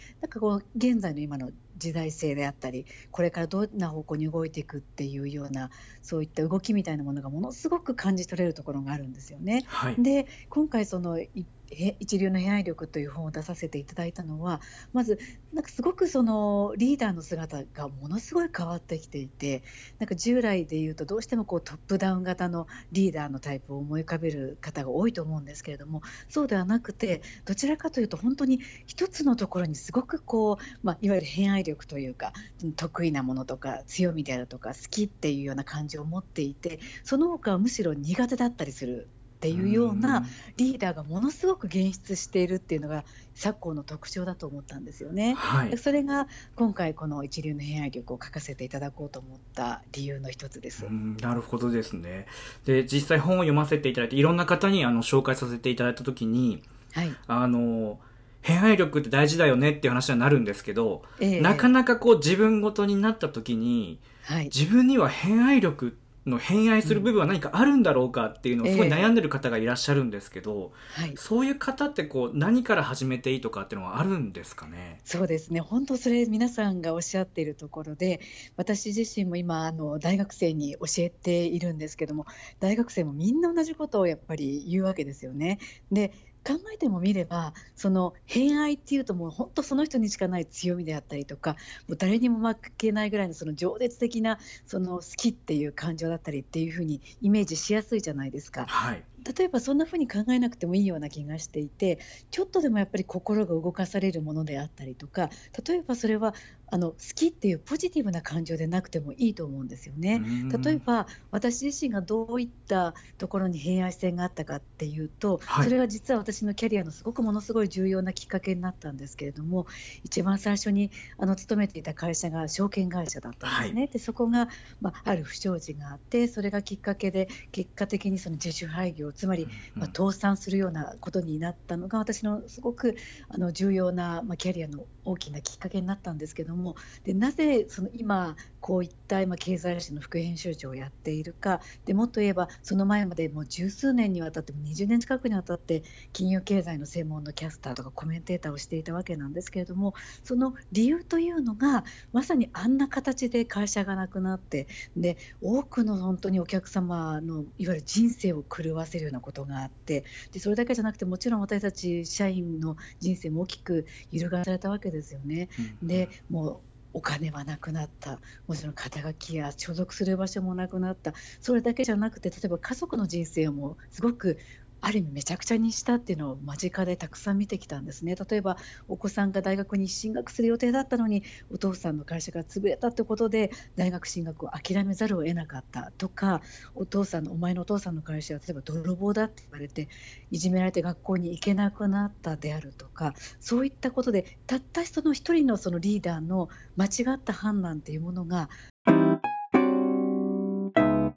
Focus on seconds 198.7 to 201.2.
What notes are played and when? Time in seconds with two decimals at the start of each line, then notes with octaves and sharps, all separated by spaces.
198.87 E3 G3 C4 D#4 E4
199.24 G#5
199.54 G3 C4 D4 F#4 C#5 D5
200.77 C#2 G#3 B3 D#4 E5